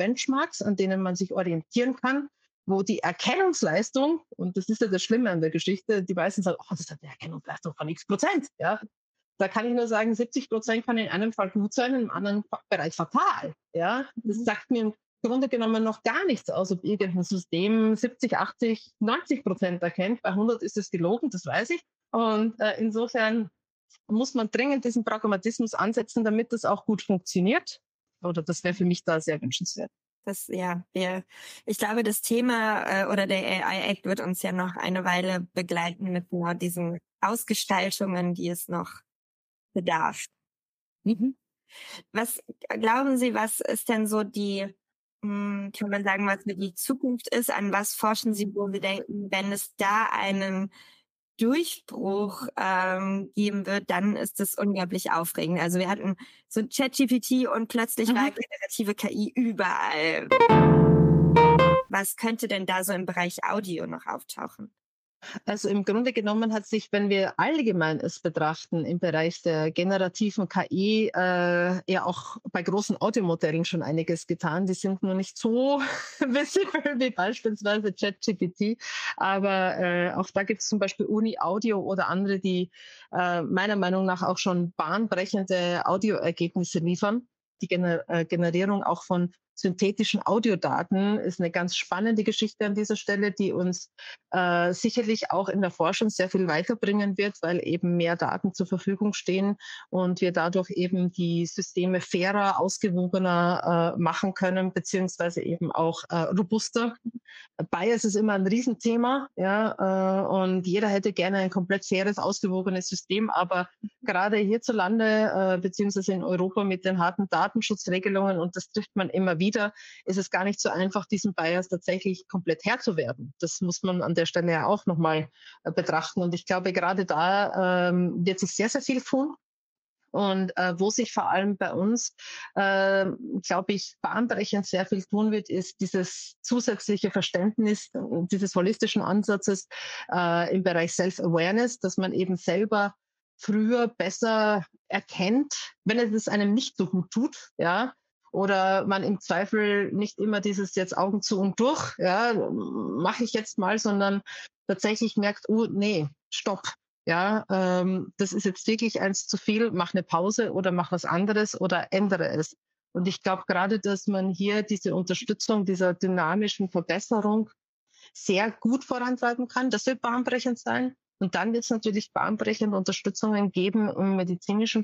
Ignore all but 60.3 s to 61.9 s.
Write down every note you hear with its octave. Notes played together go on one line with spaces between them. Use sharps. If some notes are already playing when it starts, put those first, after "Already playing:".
C5
A#4
E2 D3 F3 A3 A4
A#4
C5